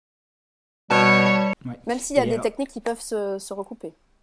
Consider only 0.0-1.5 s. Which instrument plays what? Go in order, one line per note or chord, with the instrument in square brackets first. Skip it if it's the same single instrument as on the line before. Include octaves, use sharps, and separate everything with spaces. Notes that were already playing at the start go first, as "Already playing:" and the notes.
[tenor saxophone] B2 [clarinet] G3 [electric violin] C#5 [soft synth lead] A5